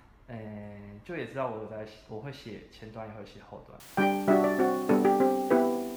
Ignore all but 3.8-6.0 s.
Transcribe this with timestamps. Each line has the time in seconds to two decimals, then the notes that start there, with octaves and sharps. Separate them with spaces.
3.97 G3 D4 G4 G5
4.28 G3 D4 F#4 E5
4.44 D5
4.59 C4 F#4
4.89 G3 B3 D4 A4
5.05 G4
5.20 C4 G4
5.50 B3 E4 G4 B4